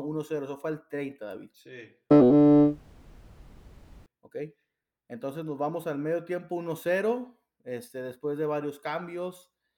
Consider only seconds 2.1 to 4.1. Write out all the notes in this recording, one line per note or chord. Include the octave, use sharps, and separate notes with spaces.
D3
B2
D3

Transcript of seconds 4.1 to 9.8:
¿Ok? Entonces nos vamos al medio tiempo 1-0, este, después de varios cambios,